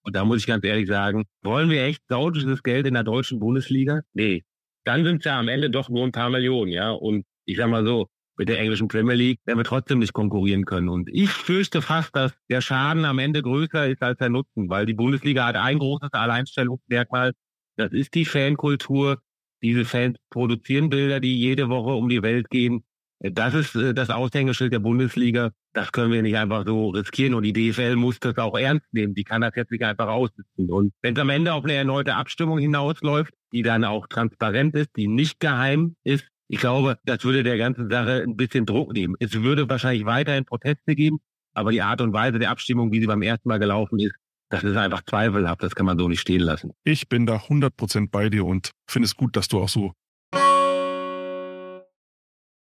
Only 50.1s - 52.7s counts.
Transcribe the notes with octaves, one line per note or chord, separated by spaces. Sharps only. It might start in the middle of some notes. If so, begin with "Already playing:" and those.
F#3 C#4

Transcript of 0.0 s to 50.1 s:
Und da muss ich ganz ehrlich sagen, wollen wir echt saudisches Geld in der deutschen Bundesliga? Nee. Dann sind es ja am Ende doch nur ein paar Millionen, ja. Und ich sag mal so, mit der englischen Premier League werden wir trotzdem nicht konkurrieren können. Und ich fürchte fast, dass der Schaden am Ende größer ist als der Nutzen, weil die Bundesliga hat ein großes Alleinstellungsmerkmal. Das ist die Fankultur. Diese Fans produzieren Bilder, die jede Woche um die Welt gehen. Das ist äh, das Aushängeschild der Bundesliga. Das können wir nicht einfach so riskieren. Und die DFL muss das auch ernst nehmen. Die kann das jetzt nicht einfach aussitzen. Und wenn es am Ende auf eine erneute Abstimmung hinausläuft, die dann auch transparent ist, die nicht geheim ist, ich glaube, das würde der ganzen Sache ein bisschen Druck nehmen. Es würde wahrscheinlich weiterhin Proteste geben, aber die Art und Weise der Abstimmung, wie sie beim ersten Mal gelaufen ist, das ist einfach zweifelhaft. Das kann man so nicht stehen lassen. Ich bin da 100 Prozent bei dir und finde es gut, dass du auch so